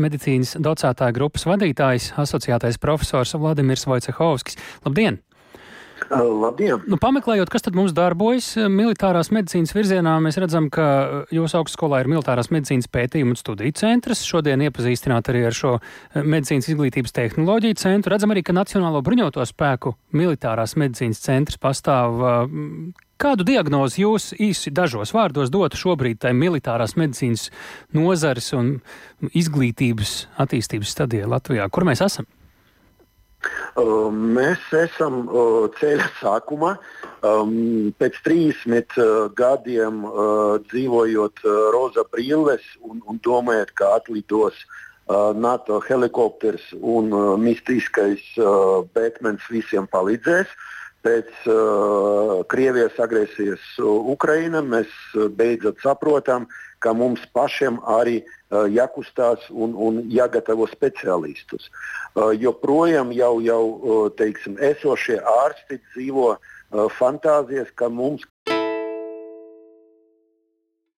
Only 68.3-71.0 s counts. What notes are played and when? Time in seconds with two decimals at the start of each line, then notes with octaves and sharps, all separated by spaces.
68.47 E4 A4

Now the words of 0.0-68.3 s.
medicīnas docētāja grupas vadītājs, asociētais profesors Vladimirs Vojcehovskis. Labdien! Labdien! Nu, pameklējot, kas tad mums darbojas militārās medicīnas virzienā, mēs redzam, ka jūsu augstskolā ir militārās medicīnas pētījuma un studiju centrs. Šodien iepazīstināt arī ar šo medicīnas izglītības tehnoloģiju centru. Redzam arī, ka Nacionālo bruņoto spēku militārās medicīnas centrs pastāv. Kādu diagnozi jūs īsi dažos vārdos dotu šobrīd tai militārās medicīnas nozares un izglītības attīstības stadijā Latvijā? Kur mēs esam? Uh, mēs esam uh, ceļa sākumā. Um, pēc 30 uh, gadiem dzīvojot roza brilles un, un domājot, ka atlidos NATO helikopters un mistiskais Batmans visiem palīdzēs. Pēc uh, Krievijas agresijas Ukrainā mēs beidzot saprotam, ka mums pašiem arī uh, jākustās un, un jāgatavo speciālistus. Uh, joprojām jau, jau uh, teiksim, esošie ārsti dzīvo uh, fantāzijas, ka mums